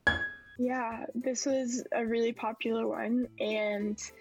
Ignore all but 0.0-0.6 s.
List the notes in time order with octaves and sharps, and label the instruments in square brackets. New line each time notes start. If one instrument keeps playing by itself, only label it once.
[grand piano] G#6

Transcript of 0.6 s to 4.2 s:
Yeah, this was a really popular one, and